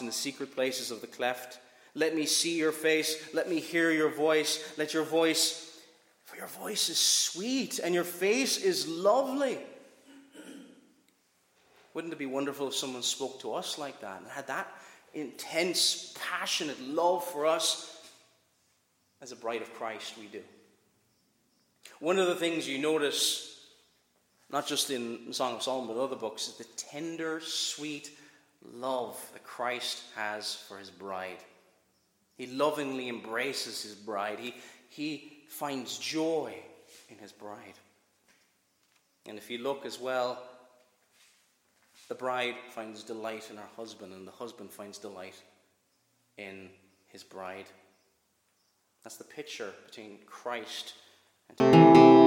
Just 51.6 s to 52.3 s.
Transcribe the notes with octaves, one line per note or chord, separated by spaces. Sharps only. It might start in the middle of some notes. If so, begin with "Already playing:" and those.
Already playing: C3 A3
E3
C3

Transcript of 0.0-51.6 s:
in the secret places of the cleft, let me see your face. Let me hear your voice. Let your voice, for your voice is sweet and your face is lovely. Wouldn't it be wonderful if someone spoke to us like that and had that intense, passionate love for us as a bride of Christ we do? One of the things you notice, not just in Song of Solomon, but other books, is the tender, sweet love that Christ has for his bride. He lovingly embraces his bride. He, he finds joy in his bride. And if you look as well, the bride finds delight in her husband, and the husband finds delight in his bride. That's the picture between Christ and